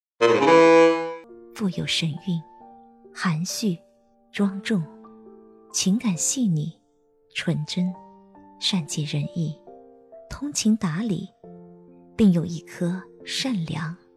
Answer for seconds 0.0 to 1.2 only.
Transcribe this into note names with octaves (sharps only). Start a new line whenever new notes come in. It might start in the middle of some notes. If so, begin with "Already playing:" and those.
A#2
A2
G#2
C#3
E3